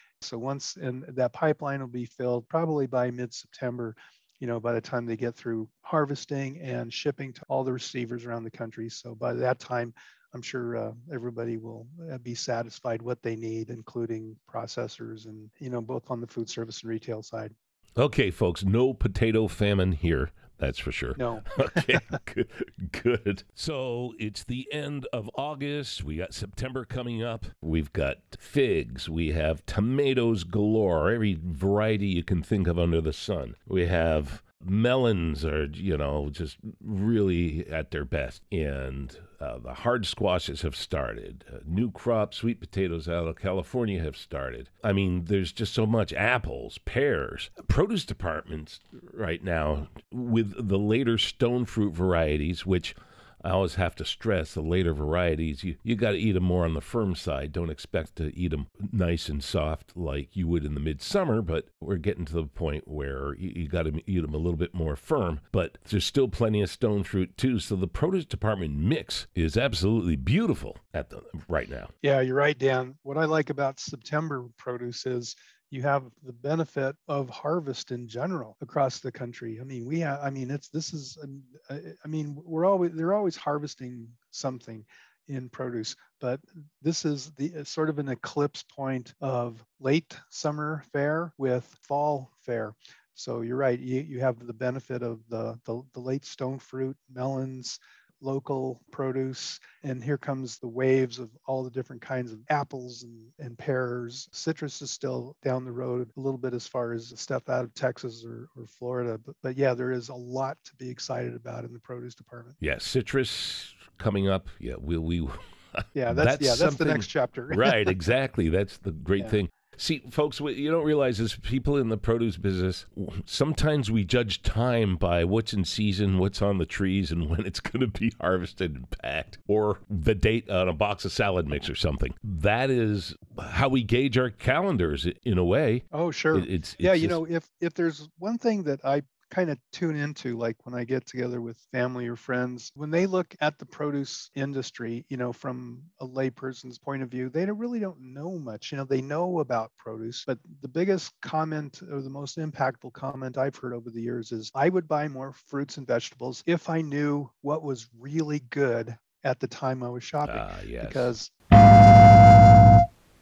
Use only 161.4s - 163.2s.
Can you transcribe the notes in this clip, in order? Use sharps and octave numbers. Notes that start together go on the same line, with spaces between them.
A#1 G#2 G3 F5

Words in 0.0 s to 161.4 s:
So once and that pipeline will be filled probably by mid-september you know, by the time they get through harvesting and shipping to all the receivers around the country. So by that time, I'm sure uh, everybody will uh, be satisfied what they need, including processors and, you know, both on the food service and retail side. Okay, folks, no potato famine here. That's for sure. No, Okay, good, good. So it's the end of August. We got September coming up. We've got figs. We have tomatoes galore, every variety you can think of under the sun. We have melons are, you know, just really at their best. And uh, the hard squashes have started. Uh, new crop sweet potatoes out of California have started. I mean, there's just so much apples, pears. Produce departments right now with the later stone fruit varieties, which I always have to stress the later varieties, you, you got to eat them more on the firm side. Don't expect to eat them nice and soft like you would in the midsummer, but we're getting to the point where you, you got to eat them a little bit more firm. But there's still plenty of stone fruit too. So the produce department mix is absolutely beautiful at the right now. Yeah, you're right, Dan. What I like about September produce is you have the benefit of harvest in general across the country. I mean, we have, I mean, it's, this is, um, uh, I mean, we're always, they're always harvesting something in produce, but this is the uh, sort of an eclipse point of late summer fare with fall fare. So you're right. You, you have the benefit of the, the, the late stone fruit, melons, local produce. And here comes the waves of all the different kinds of apples and, and pears. Citrus is still down the road a little bit as far as stuff out of Texas or, or Florida. But, but yeah, there is a lot to be excited about in the produce department. Yeah, citrus coming up. Yeah, we we yeah, that's, that's yeah, that's the next chapter. right, exactly. That's the great yeah. thing. See, folks, what you don't realize is people in the produce business, sometimes we judge time by what's in season, what's on the trees, and when it's going to be harvested and packed, or the date on a box of salad mix or something. That is how we gauge our calendars in a way. Oh, sure. It, it's, it's, yeah, you just, know, if if there's one thing that I kind of tune into like when I get together with family or friends, when they look at the produce industry, you know, from a layperson's point of view, they don't, really don't know much. You know, they know about produce, but the biggest comment or the most impactful comment I've heard over the years is I would buy more fruits and vegetables if I knew what was really good at the time I was shopping. Uh, yes. Because